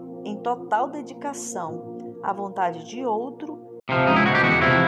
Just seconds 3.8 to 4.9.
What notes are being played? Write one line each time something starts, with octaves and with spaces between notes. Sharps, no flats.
C3 F3
C#2 D#4
E4
B2 F#4
G4
E2 F#4
C3 F3 E4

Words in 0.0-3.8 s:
em total dedicação à vontade de outro